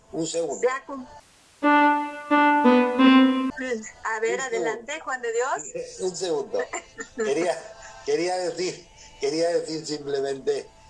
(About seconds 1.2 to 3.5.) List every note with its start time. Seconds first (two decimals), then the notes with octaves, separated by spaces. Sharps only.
1.63 D4
2.31 D4
2.65 B3
2.99 C4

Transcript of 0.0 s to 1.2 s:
Un segundo.